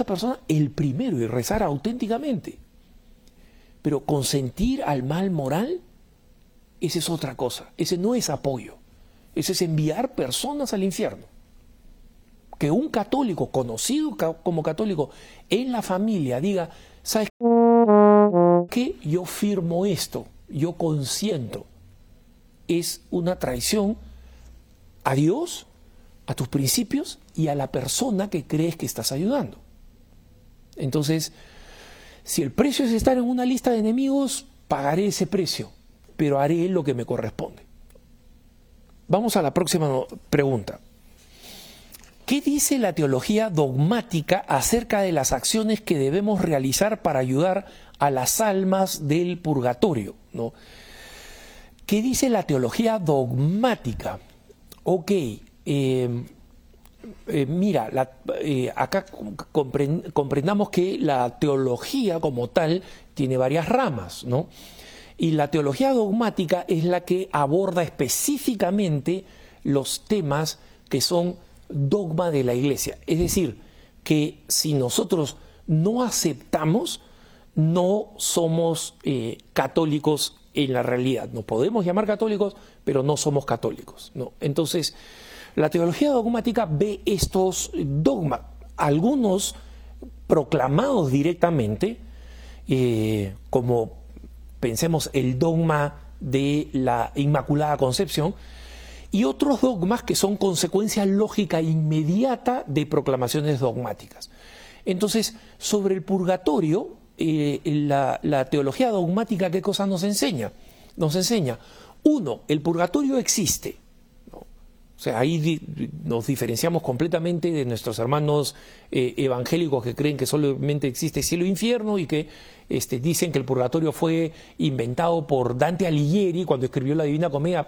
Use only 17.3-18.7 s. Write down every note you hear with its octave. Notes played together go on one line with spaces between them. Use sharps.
A#3
G#3
F3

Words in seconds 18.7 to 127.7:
qué? Yo firmo esto, yo consiento es una traición a Dios, a tus principios y a la persona que crees que estás ayudando. Entonces, si el precio es estar en una lista de enemigos, pagaré ese precio, pero haré lo que me corresponde. Vamos a la próxima pregunta. ¿Qué dice la teología dogmática acerca de las acciones que debemos realizar para ayudar a las almas del purgatorio? ¿no? ¿Qué dice la teología dogmática? Ok, eh, eh, mira, eh, acá comprendamos que la teología como tal tiene varias ramas, ¿no? Y la teología dogmática es la que aborda específicamente los temas que son dogma de la iglesia. Es decir, que si nosotros no aceptamos, no somos católicos en la realidad. Nos podemos llamar católicos, pero no somos católicos. Entonces, la teología dogmática ve estos dogmas, algunos proclamados directamente, eh, como pensemos el dogma de la Inmaculada Concepción, y otros dogmas que son consecuencia lógica inmediata de proclamaciones dogmáticas. Entonces, sobre el purgatorio, eh, la, teología dogmática, ¿qué cosa nos enseña? Nos enseña, uno, el purgatorio existe. O sea, ahí nos diferenciamos completamente de nuestros hermanos eh, evangélicos que creen que solamente existe cielo e infierno y que este, dicen que el purgatorio fue inventado por Dante Alighieri cuando escribió la Divina Comedia.